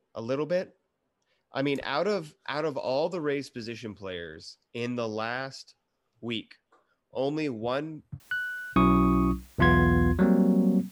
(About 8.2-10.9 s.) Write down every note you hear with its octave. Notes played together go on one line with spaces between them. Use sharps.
F#6
B1 F#3 C#4 E4 C#6 D#6
B1 E2 B3 F4 C6 G#6
F#3 G3 A#3 C4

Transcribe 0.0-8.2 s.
A little bit? I mean, out of out of all the Rays position players in the last week, only one